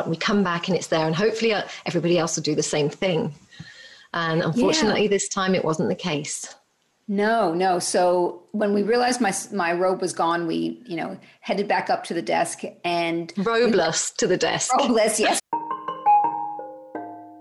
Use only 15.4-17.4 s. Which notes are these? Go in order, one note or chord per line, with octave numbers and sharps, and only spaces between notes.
D#4 A#5
C6
C5 C6
G#5
D#4 A#5
C5
D#4 F5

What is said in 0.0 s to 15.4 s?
And we come back and it's there. And hopefully uh, everybody else will do the same thing. And unfortunately, yeah. this time it wasn't the case. No, no. So when we realized my my robe was gone, we you know headed back up to the desk and robeless to the desk. Robeless, yes.